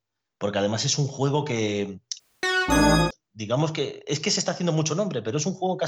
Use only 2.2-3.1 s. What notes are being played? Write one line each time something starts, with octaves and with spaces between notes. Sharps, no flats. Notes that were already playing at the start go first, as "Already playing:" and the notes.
F#4
A1 D#3 D4 D#6 G#6
F3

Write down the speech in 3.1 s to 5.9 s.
digamos que, es que se está haciendo mucho nombre, pero es un juego que ha